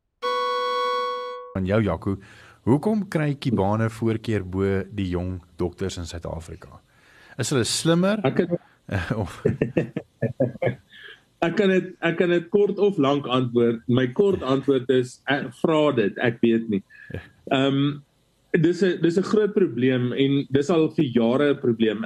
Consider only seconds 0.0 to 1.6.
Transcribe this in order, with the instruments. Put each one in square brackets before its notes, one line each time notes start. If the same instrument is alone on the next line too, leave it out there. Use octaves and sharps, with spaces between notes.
[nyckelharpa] B4 C#6